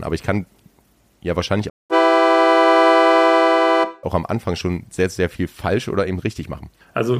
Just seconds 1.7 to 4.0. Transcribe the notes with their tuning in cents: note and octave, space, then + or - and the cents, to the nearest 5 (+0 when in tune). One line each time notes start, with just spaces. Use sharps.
E4 +0 G4 +0 B4 +20